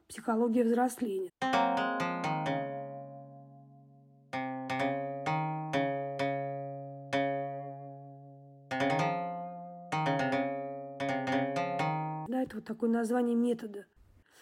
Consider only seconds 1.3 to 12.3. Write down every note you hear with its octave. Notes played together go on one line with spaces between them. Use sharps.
C4
F#3 A#3
G#3
F3
D#3
C#3
C3
C3
C#3
D#3
C#3
C#3
C#3
C3
C#3
D#3
F3
D#3
C#3
C3
C#3
C#3
C3
C3
C#3
F3
D#3